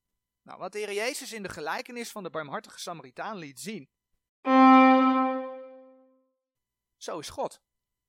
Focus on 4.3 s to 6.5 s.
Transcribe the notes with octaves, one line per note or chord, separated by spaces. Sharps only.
C4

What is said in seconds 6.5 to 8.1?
zo is God.